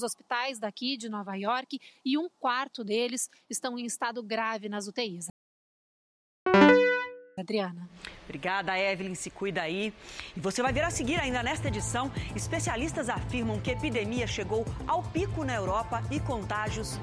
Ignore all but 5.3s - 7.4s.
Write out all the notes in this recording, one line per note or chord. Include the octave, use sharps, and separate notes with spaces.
F#4
G3
D4
B4